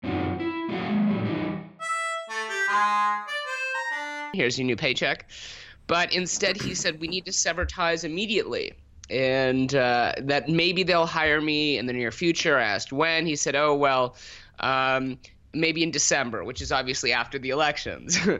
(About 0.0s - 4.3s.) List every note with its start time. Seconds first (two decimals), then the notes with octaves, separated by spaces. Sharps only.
0.03 F#2 C4 D#4 F4 F#4
0.40 E4
0.69 A3 F#4 G#4 D5 F5 F#5
0.88 G#3 A#3
1.07 A2 F#3 G3
1.25 E3 G3 D#4
1.81 E5
2.29 A3
2.49 G4
2.68 G#3
3.28 D5
3.46 C5
3.75 A#5
3.91 D4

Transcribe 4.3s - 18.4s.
Here's your new paycheck." But instead, he said, "We need to sever ties immediately." and uh, that maybe they'll hire me in the near future. I asked when. He said, "Oh well, um, maybe in December, which is obviously after the elections."